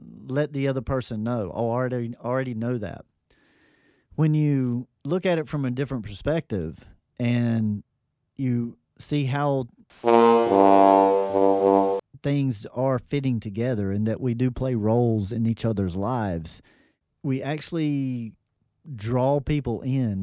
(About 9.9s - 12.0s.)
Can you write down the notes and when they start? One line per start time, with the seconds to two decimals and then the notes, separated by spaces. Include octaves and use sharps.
10.05 A#2
10.48 G2
11.31 G2
11.60 G2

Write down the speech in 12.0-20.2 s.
things are fitting together and that we do play roles in each other's lives, we actually draw people in.